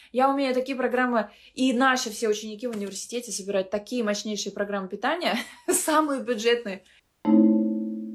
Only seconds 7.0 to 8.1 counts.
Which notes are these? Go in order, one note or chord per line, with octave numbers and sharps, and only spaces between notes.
A3 C4 D#4 E4 C5 C#5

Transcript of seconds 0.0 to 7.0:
Я умею такие программы, и наши все ученики в университете собирают такие мощнейшие программы питания, самые бюджетные